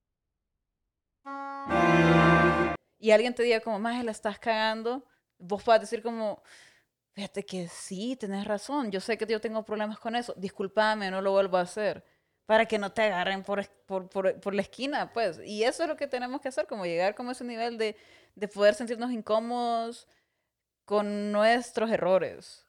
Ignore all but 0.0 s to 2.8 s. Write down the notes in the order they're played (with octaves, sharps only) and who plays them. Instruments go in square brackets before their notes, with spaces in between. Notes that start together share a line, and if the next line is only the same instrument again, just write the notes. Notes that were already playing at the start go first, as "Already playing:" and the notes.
[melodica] C#4
[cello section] D#2 E3 F4 [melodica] D4 G4 C5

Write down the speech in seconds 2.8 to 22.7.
y alguien te diga como, más la estás cagando, vos puedas decir como, fíjate que sí, tenés razón, yo sé que yo tengo problemas con eso, discúlpame, no lo vuelvo a hacer, para que no te agarren por, por, por, la esquina, pues. Y eso es lo que tenemos que hacer, como llegar como ese nivel de, de poder sentirnos incómodos con nuestros errores.